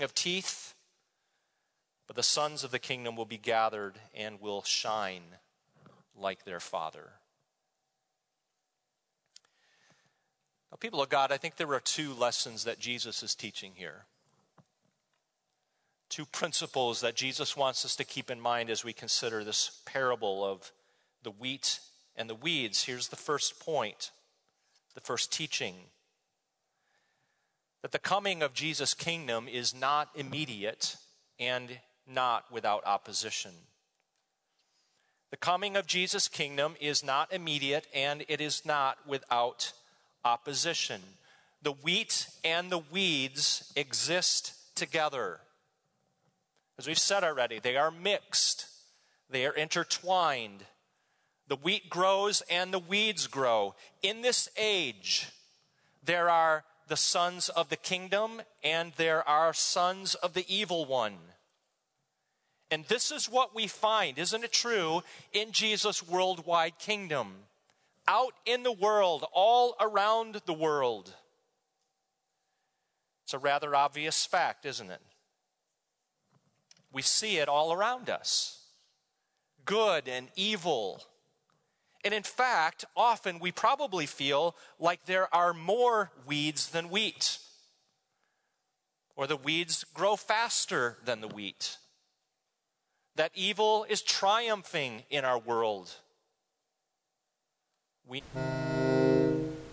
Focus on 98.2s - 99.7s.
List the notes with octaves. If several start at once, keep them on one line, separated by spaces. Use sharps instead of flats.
C3 D#3